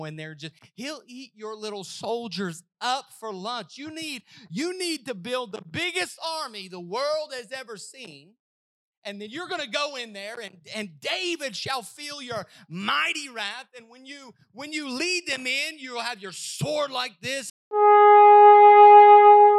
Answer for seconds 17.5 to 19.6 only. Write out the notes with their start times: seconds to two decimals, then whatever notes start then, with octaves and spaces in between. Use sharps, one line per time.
17.74 G#4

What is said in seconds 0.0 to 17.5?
in there just he'll eat your little soldiers up for lunch. You need you need to build the biggest army the world has ever seen and then you're going to go in there and, and david shall feel your mighty wrath. And when you when you lead them in you'll have your sword like this